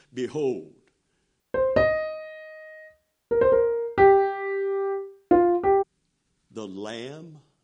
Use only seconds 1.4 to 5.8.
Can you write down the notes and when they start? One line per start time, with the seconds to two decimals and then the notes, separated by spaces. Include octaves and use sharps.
1.54 C5
1.76 D#5
3.31 A#4
3.41 C5
3.52 A#4
3.98 G4
5.31 F4
5.63 G4